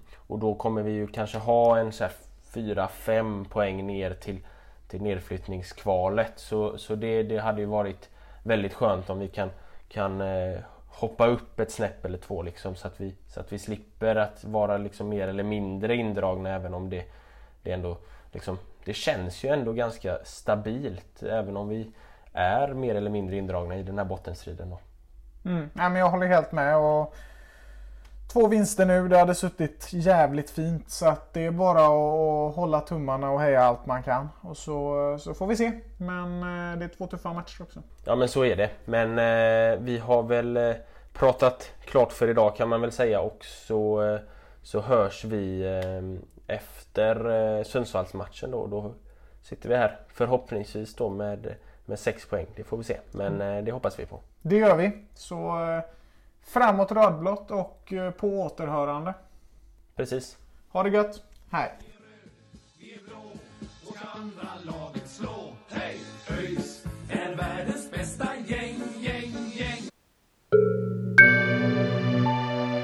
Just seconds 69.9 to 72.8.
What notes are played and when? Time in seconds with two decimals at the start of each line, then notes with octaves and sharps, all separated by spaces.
70.52 A#2 F#3 G#4 A4
71.18 B2 D5 G6 C#7
72.26 A5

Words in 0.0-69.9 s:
och då kommer vi ju kanske ha en 4-5 poäng ner till, till nedflyttningskvalet. Så, så det, det hade ju varit väldigt skönt om vi kan, kan eh, hoppa upp ett snäpp eller två liksom, så, att vi, så att vi slipper att vara liksom mer eller mindre indragna även om det, det ändå liksom, det känns ju ändå ganska stabilt även om vi är mer eller mindre indragna i den här bottenstriden. Då. Mm. Ja, men jag håller helt med. Och två vinster nu, det hade suttit jävligt fint. Så att det är bara att hålla tummarna och heja allt man kan. Och så, så får vi se. Men eh, det är två tuffa matcher också. Ja men så är det. Men eh, vi har väl eh, pratat klart för idag kan man väl säga. Och så, eh, så hörs vi eh, efter eh, Sundsvallsmatchen då, då sitter vi här förhoppningsvis då med, med 6 poäng. Det får vi se, men mm. det hoppas vi på. Det gör vi. Så Framåt rödblått och eh, på återhörande. Precis. Ha det gött. Hej. Vi är blå och ska andra laget slå. Hej! ÖIS är världens bästa gäng, gäng, gäng.